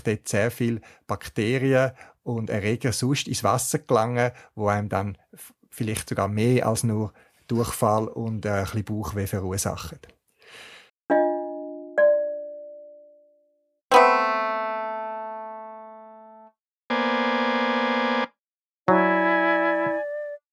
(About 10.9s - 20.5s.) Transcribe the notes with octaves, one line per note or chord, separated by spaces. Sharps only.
D4 F4 D#5
D5
A3 B3 C4
A#3 B3 C5 D5 G#5
F#3 E4 D5 G#5